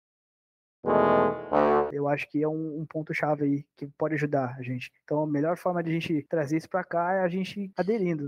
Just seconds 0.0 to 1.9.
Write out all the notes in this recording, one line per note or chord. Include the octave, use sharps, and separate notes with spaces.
E2 B2 D#3 G#3 A3
D2